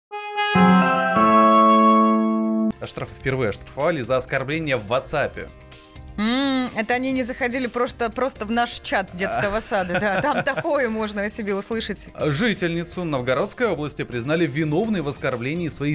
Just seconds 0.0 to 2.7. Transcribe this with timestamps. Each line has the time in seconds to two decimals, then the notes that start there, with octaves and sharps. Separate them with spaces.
0.12 G#4
0.37 G#4
0.55 F#3 C4
0.82 E5 G5
1.16 A3 E4 C#5 E5